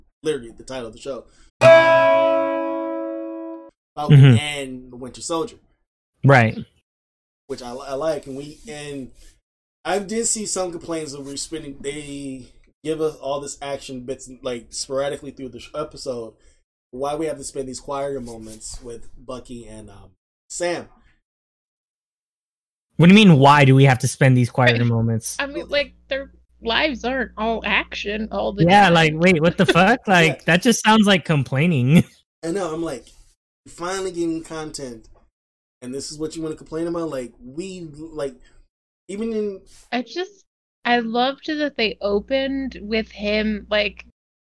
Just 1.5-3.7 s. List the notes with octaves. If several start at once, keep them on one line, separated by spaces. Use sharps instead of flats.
C#4 D#4 E4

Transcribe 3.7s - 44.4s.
Falcon Mhm. and the Winter Soldier right. which I, I like, and we and I did see some complaints of we're spending. They give us all this action bits like sporadically through the episode. Why we have to spend these quieter moments with Bucky and um, Sam? What do you mean? Why do we have to spend these quieter moments? I mean, like, their lives aren't all action all the Yeah, time. like wait, what the fuck? Like Yeah. that just sounds like complaining. I know. I'm like, finally getting content, and this is what you want to complain about. Like we like even in I just I loved that they opened with him like